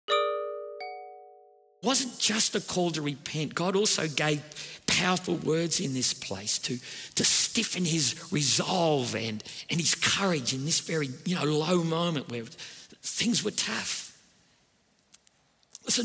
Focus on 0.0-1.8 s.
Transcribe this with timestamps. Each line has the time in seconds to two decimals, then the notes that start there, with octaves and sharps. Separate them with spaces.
0.08 G#4 A#4 D5 D6 D#6 D7
0.81 F#5